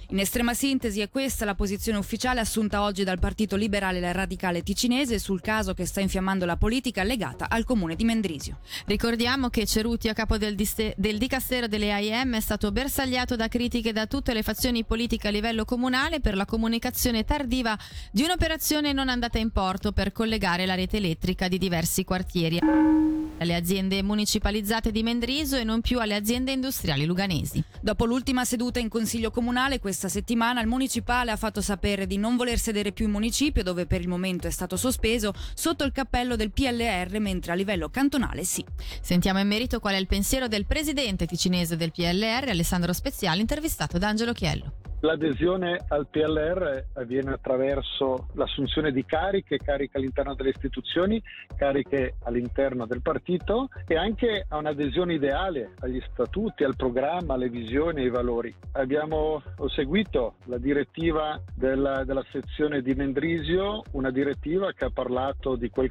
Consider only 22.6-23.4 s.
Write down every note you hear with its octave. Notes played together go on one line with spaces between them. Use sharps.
D#4
C#5
D#4